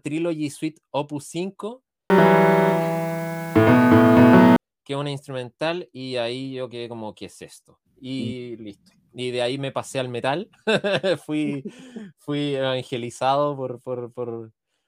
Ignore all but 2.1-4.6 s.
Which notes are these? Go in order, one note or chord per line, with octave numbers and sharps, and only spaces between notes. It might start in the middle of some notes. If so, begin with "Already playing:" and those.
Already playing: F#3 G3
E3
A2
B2
A2
B2
F#3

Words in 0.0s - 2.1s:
Trilogy Suite Opus 5